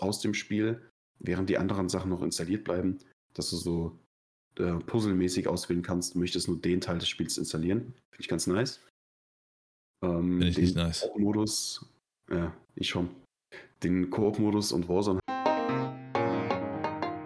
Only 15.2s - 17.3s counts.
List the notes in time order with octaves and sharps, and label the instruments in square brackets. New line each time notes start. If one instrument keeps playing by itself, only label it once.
[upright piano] C4
[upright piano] C4 [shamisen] D#4
[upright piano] A#3
C3
[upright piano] A#2 [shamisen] C#4
[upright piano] F#2
G#2
[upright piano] F#2 [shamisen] C#4
[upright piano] G#2
D#3
[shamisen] D#4
F4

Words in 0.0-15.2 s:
aus dem Spiel, während die anderen Sachen noch installiert bleiben, dass du so äh, puzzelmäßig auswählen kannst, möchtest nur den Teil des Spiels installieren. Finde ich ganz nice. Ähm, Finde ich nicht nice. Modus, ja, ich schon. Den Koop-Modus und Warzone